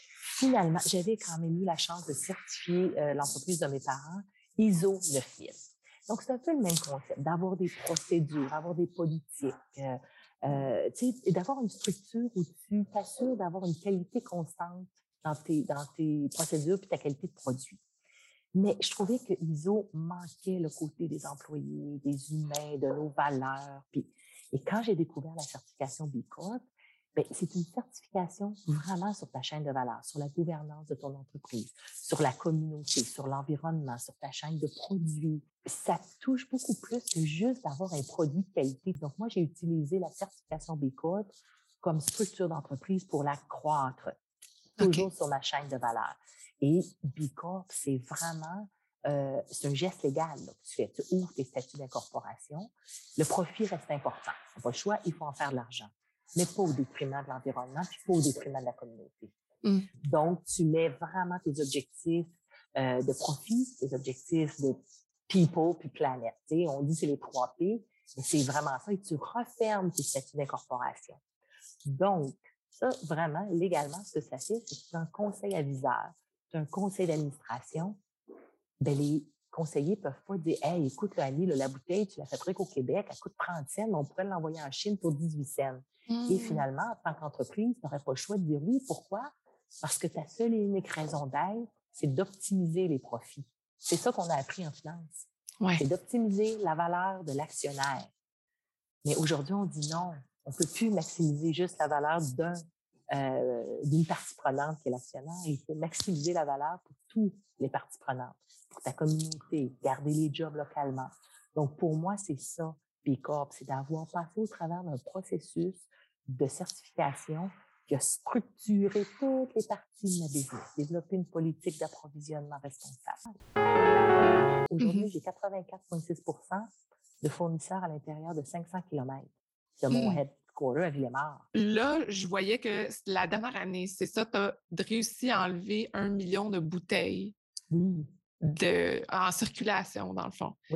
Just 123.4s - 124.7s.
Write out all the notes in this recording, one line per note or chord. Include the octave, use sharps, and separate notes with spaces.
A2 G#4
A#4
F#3 A3 A4
G#4
A2 G4
F#4
F#3 A3
F4
C#3 G#4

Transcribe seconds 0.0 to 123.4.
finalement, j'avais quand même eu la chance de certifier euh, l'entreprise de mes parents ISO 9000. Donc, c'est un peu le même concept, d'avoir des procédures, avoir des politiques, euh, euh, et d'avoir une structure où tu t'assures d'avoir une qualité constante dans tes, dans tes procédures puis ta qualité de produit. Mais je trouvais que ISO manquait le côté des employés, des humains, de nos valeurs. Puis, et quand j'ai découvert la certification B Corp, c'est une certification vraiment sur ta chaîne de valeur, sur la gouvernance de ton entreprise, sur la communauté, sur l'environnement, sur ta chaîne de produits. Ça touche beaucoup plus que juste d'avoir un produit de qualité. Donc, moi, j'ai utilisé la certification B Corp comme structure d'entreprise pour la croître, toujours sur ma chaîne de valeur. Et B Corp, c'est vraiment euh, c'est un geste légal là, que tu fais. Tu ouvres tes statuts d'incorporation. Le profit reste important. Pas le choix, il faut en faire de l'argent mais pas au détriment de l'environnement, puis pas au détriment de la communauté. Mm. Donc, tu mets vraiment tes objectifs euh, de profit, tes objectifs de people puis planète. On dit c'est les trois P, mais c'est vraiment ça. Et tu refermes tes statuts d'incorporation. Donc, ça, vraiment, légalement, ce que ça fait, c'est que c'est un conseil aviseur, c'est un conseil d'administration. Ben, les conseillers peuvent pas dire, hey, écoute, Annie, la bouteille, tu la fait qu'au Québec, elle coûte 30 cents, on pourrait l'envoyer en Chine pour 18 cents. Et hmm. finalement, en tant qu'entreprise, tu n'aurais pas le choix de dire oui. Pourquoi? Parce que ta seule et unique raison d'être, c'est d'optimiser les profits. C'est ça qu'on a appris en finance. Ouais. C'est d'optimiser la valeur de l'actionnaire. Mais aujourd'hui, on dit non. On peut plus maximiser juste la valeur d'un euh, d'une partie prenante qui est l'actionnaire. Il faut maximiser la valeur pour toutes les parties prenantes, pour ta communauté, garder les jobs localement. Donc, pour moi, c'est ça. B Corp, c'est d'avoir passé au travers d'un processus de certification qui a structuré toutes les parties de ma business, développé une politique d'approvisionnement responsable.